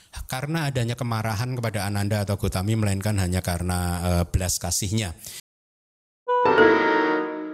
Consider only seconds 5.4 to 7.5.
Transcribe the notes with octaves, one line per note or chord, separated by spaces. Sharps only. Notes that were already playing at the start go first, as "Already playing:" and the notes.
B4
D#3 F#3 G4 A4 A#4 A5
A#3 D#4 E4 A4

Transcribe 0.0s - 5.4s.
karena adanya kemarahan kepada Ananda atau Gotami, melainkan hanya karena uh, belas kasihnya.